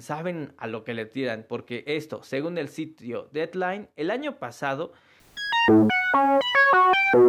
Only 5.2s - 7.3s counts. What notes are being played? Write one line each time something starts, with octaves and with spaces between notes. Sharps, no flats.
G#6
A#5
A2
F#5
C#4
B5
C#5
F#4
G5
B2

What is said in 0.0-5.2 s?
saben a lo que le tiran, porque esto, según el sitio Deadline, el año pasado